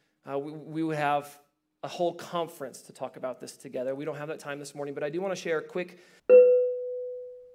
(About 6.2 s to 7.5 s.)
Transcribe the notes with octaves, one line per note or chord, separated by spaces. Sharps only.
B4